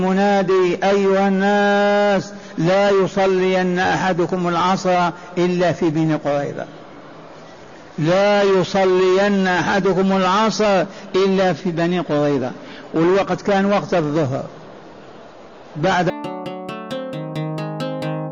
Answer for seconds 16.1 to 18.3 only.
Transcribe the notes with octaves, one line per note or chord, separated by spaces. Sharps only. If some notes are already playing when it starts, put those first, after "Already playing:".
Already playing: A3 D4
F#3
F#3
A3
C4
D#3
D#3
G#3
C4
D#3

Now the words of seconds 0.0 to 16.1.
منادي أيها الناس لا يصلين أحدكم العصر إلا في بني قريظة. لا يصلين أحدكم العصر إلا في بني قريظة. والوقت كان وقت الظهر بعد